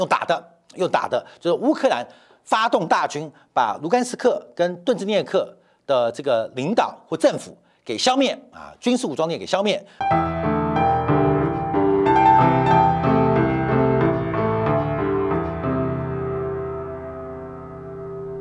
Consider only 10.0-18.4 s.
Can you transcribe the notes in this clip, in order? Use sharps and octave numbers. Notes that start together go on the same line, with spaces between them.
G5
E2 E5
D3 A3
E1 G5
D2 D3 G3
A1
G2 G3
C2 A5
G5
A5
C3 E3
A5
E2 G5
C3 A3
C2
C3 A3
A1
A2 A3
D2
D3 G3
E2
C3 G3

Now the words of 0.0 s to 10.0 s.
用打的，用打的，就是乌克兰发动大军把卢甘斯克跟顿兹涅克的这个领导或政府。给消灭啊，军事武装点给消灭，